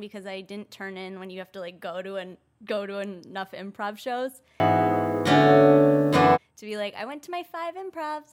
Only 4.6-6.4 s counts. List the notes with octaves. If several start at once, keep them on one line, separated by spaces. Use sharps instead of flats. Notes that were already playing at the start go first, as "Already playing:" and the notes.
Already playing: G#2 E3 B3 F#4
D3 A3 C#4 F#4
F#2 E3 B3 D4 F#4